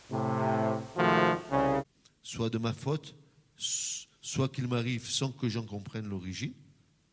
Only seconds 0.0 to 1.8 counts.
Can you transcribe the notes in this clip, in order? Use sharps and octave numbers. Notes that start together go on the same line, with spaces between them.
A2 C3
G#1 C3 D#3 F3 A3 F#4
C2 C#3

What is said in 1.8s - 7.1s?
soit de ma faute, soit qu'il m'arrive sans que j'en comprenne l'origine,